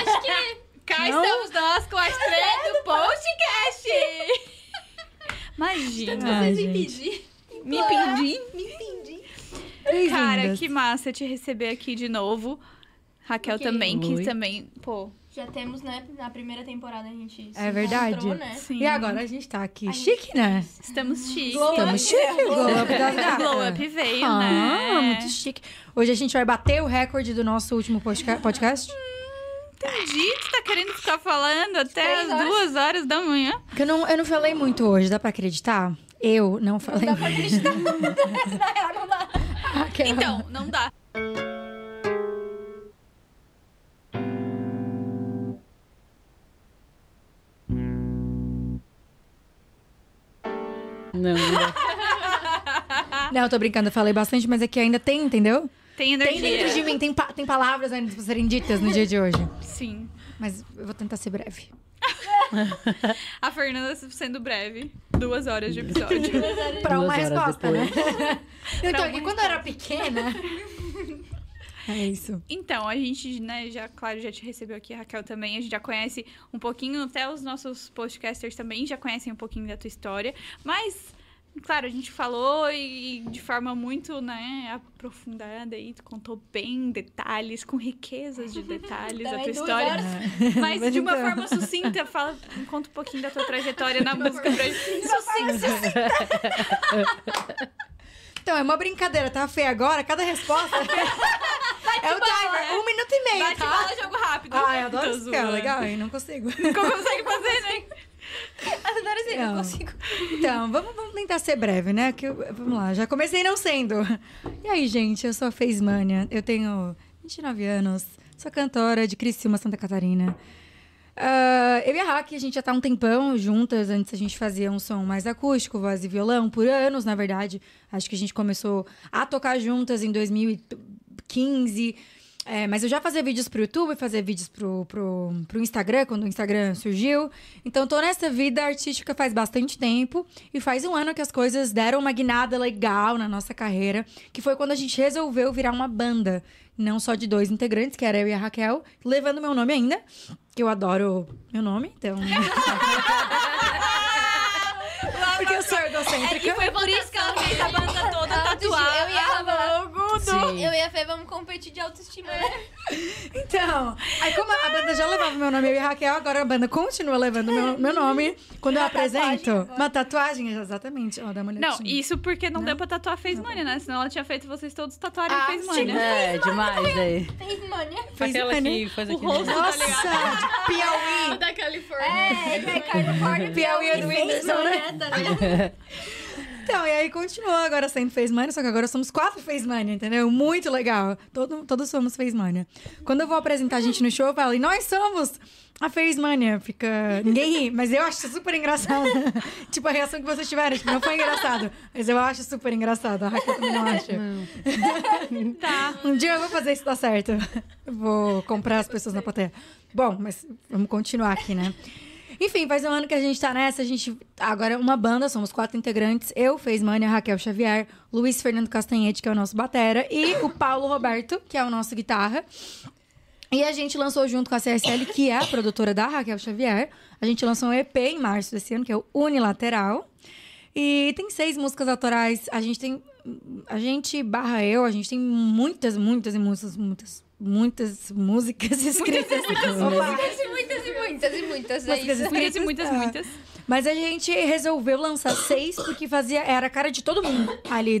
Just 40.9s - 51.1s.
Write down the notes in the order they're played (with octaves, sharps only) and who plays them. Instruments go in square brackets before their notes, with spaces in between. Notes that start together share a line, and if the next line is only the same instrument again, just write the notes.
[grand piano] A3 C#7
[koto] F#4 C#5 F5
G#3 G4 G#4
[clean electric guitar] A2 C3 G3 B3 F4
[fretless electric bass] B1 B2
[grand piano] G3 A3 A#3 D4 G4 A4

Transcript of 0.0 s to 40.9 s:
acho que Cá Não? estamos nós com a estreia do podcast. Imagina. Ai, vocês gente. impedir. Me pedi. Me impedir. Cara, que massa te receber aqui de novo. Raquel Ok. também, que Oi. também, pô, Já temos, né? Na primeira temporada a gente se É verdade. né? sim. E agora a gente tá aqui A gente chique, né? Estamos chiques. Glow Estamos up, chique. Glow up das gatas. Glow Up veio, Ah, né? muito chique. Hoje a gente vai bater o recorde do nosso último podcast. Entendi, tu tá querendo ficar falando até Três as horas. duas horas da manhã. Porque eu não, eu não falei muito hoje, dá pra acreditar? Eu não falei Dá pra muito. acreditar. Na real, não dá. Aquela- Então, não dá.